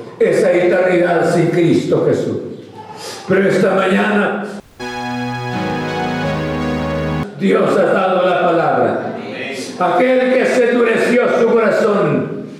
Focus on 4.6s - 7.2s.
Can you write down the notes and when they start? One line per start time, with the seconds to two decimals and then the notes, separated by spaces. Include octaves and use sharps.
4.79 B2 B3 G#5
5.51 G#2 D#3 F#3 B3
5.87 F#5
6.23 D#2 D#3 G#3 B3 C#5
6.60 C#5